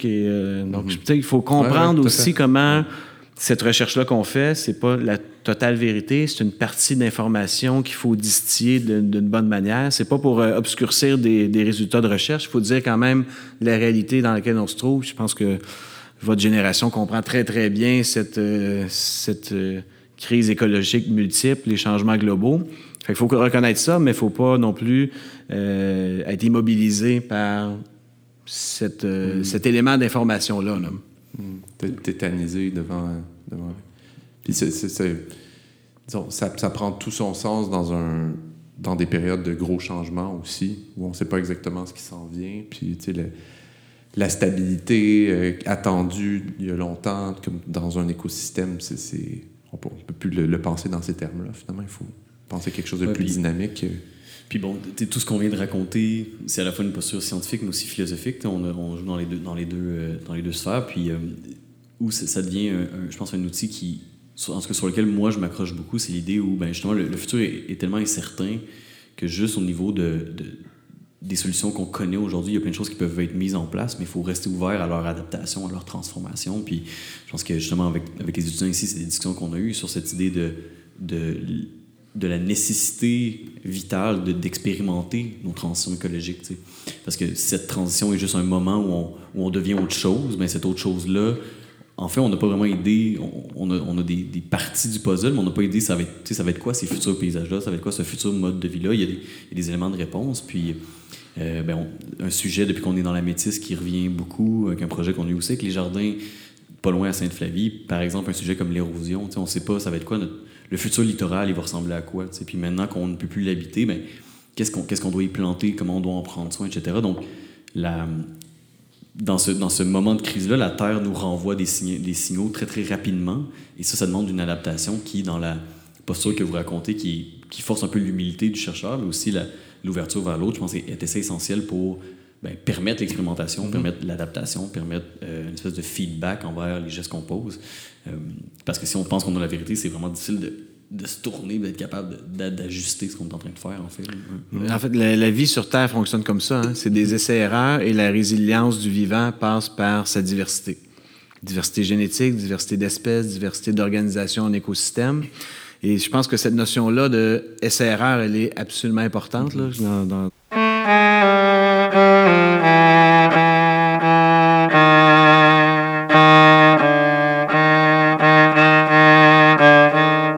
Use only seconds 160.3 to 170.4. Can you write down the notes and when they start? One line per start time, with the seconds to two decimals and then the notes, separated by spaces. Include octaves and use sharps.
160.53 A3
160.88 G#3
161.22 G3
161.92 G3
162.27 F3
162.62 E3
163.32 E3
164.01 E3
164.71 D#3
166.10 D#3
166.80 D3
167.50 D#3
168.19 D#3
168.54 D#3
168.90 D#3
169.59 D3
169.94 D#3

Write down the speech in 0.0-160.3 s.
Et, euh, donc, mm-hmm. il faut comprendre aussi comment cette recherche-là qu'on fait, c'est pas la totale vérité, c'est une partie d'information qu'il faut distiller d'une bonne manière. C'est pas pour euh, obscurcir des, résultats de recherche. Il faut dire quand même la réalité dans laquelle on se trouve. Je pense que votre génération comprend très très bien cette, euh, cette euh, crise écologique multiple, les changements globaux. il faut reconnaître ça, mais il faut pas non plus être immobilisé par cette, mm. cet élément d'information-là. là tétanisé devant. devant... Puis c'est, disons, ça, ça, prend tout son sens dans, un, dans des périodes de gros changements aussi, où on ne sait pas exactement ce qui s'en vient. Puis, tu sais, la stabilité attendue il y a longtemps, comme dans un écosystème, c'est, on ne peut plus le, penser dans ces termes-là. Finalement, il faut penser quelque chose de plus dynamique. Puis bon, tout ce qu'on vient de raconter, c'est à la fois une posture scientifique, mais aussi philosophique. On, joue dans les deux, dans les deux, dans les deux sphères. Puis où ça, devient, je pense, un outil qui, en tout cas sur lequel moi je m'accroche beaucoup, c'est l'idée où ben, justement le, futur est, tellement incertain que juste au niveau de, des solutions qu'on connaît aujourd'hui, il y a plein de choses qui peuvent être mises en place, mais il faut rester ouvert à leur adaptation, à leur transformation. Puis je pense que justement avec, avec les étudiants ici, c'est des discussions qu'on a eues sur cette idée de, de, de la nécessité vitale d'expérimenter nos transitions écologiques. Parce que cette transition est juste un moment où on, où on devient autre chose, mais cette autre chose-là, en fait, on n'a pas vraiment idée. On, a, des, parties du puzzle, mais on n'a pas idée ça va, être, ça va être quoi ces futurs paysages-là, ça va être quoi ce futur mode de vie-là. Il, y a des éléments de réponse. Puis, euh, ben, un sujet, depuis qu'on est dans la métisse, qui revient beaucoup, avec un projet qu'on a eu aussi avec les jardins pas loin à Sainte-Flavie. Par exemple, un sujet comme l'érosion. On ne sait pas ça va être quoi. Le futur littoral, il va ressembler à quoi. Puis maintenant qu'on ne peut plus l'habiter, ben, qu'est-ce qu'on qu'est-ce qu'on doit y planter, comment on doit en prendre soin, etc. Donc, dans ce, dans ce moment de crise-là, la Terre nous renvoie des, des signaux très, très rapidement. Et ça, ça demande une adaptation qui, dans la posture que vous racontez, qui, qui force un peu l'humilité du chercheur, mais aussi l'ouverture vers l'autre, je pense, est assez essentiel pour ben, permettre l'expérimentation, mm-hmm. permettre l'adaptation, permettre euh, une espèce de feedback envers les gestes qu'on pose. Euh, parce que si on pense qu'on a la vérité, c'est vraiment difficile de de se tourner, d'être capable d'ajuster ce qu'on est en train de faire, en fait. En fait, la, vie sur Terre fonctionne comme ça. Hein. C'est des essais-erreurs et la résilience du vivant passe par sa diversité. Diversité génétique, diversité d'espèces, diversité d'organisation en écosystème. Et je pense que cette notion-là de essai-erreur, elle est absolument importante là, dans, dans,